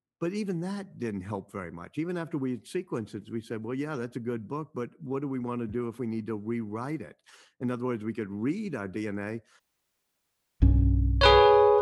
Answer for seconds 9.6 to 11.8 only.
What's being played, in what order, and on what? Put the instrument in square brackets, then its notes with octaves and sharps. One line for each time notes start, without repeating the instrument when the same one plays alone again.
[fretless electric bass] B1 G2 C#4
[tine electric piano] G#4 B4 C#5